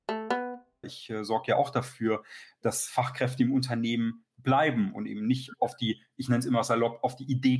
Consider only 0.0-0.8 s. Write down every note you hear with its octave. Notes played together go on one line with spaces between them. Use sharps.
A3
B3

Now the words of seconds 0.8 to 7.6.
Ich äh, sorge ja auch dafür, dass Fachkräfte im Unternehmen bleiben und eben nicht auf die, ich nenne es immer salopp, auf die Idee